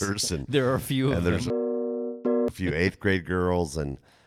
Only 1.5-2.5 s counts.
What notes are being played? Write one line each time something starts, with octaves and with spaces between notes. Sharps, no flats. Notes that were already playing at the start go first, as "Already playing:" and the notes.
Already playing: B3 F#4 A#4 D5
B3 F#4 A#4 D5